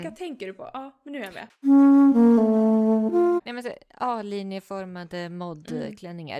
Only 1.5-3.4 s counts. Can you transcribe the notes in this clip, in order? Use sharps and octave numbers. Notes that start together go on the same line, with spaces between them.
C#4
A#3
A3
F4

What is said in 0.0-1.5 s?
vilka tänker du på? Ja, men nu är jag med.